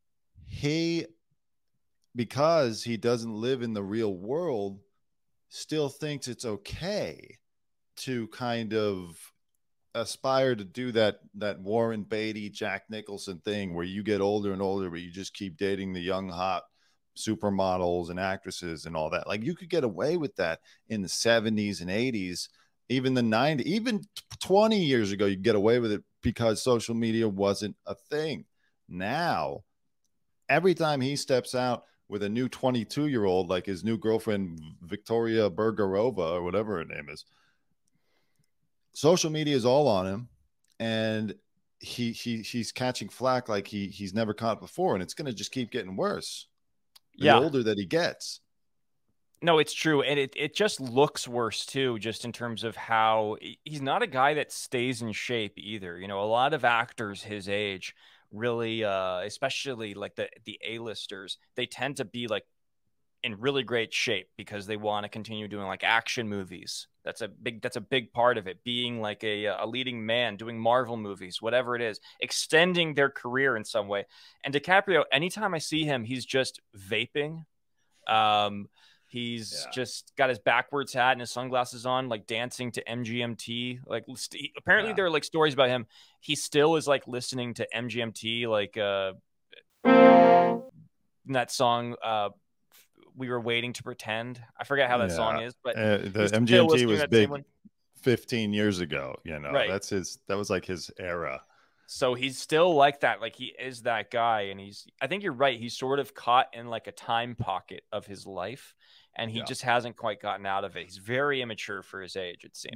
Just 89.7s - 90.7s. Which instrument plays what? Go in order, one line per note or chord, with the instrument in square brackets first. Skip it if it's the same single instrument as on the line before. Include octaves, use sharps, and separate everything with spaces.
[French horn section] C3 F3 A#3 [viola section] C4